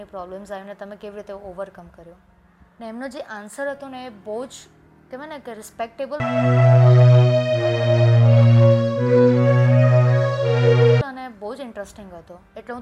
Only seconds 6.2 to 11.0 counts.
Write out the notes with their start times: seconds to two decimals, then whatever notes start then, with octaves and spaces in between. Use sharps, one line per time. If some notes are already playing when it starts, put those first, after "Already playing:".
Already playing: B2 E5
6.75 D#5
7.48 A#2
8.22 C#5
8.95 B2 B4
9.31 C#5
9.67 D#5
10.04 C#5
10.41 B2 A#4